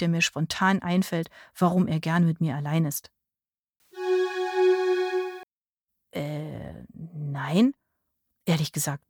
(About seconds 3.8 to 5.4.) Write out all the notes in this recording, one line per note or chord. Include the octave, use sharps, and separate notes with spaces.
F#4 G#5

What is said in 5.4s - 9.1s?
Äh, nein, Ehrlich gesagt